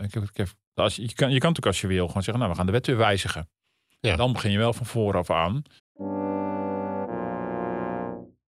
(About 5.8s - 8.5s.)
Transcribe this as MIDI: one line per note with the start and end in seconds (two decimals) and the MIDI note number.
5.99 7.04 43
5.99 7.04 59
5.99 7.04 61
5.99 7.04 62
7.07 8.27 35
7.07 8.27 42
7.07 8.27 46
7.07 8.27 53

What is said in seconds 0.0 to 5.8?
Ik heb, ik heb, als, je, kan, je kan natuurlijk als je wil gewoon zeggen, nou, we gaan de wet weer wijzigen. Ja. Dan begin je wel van vooraf aan.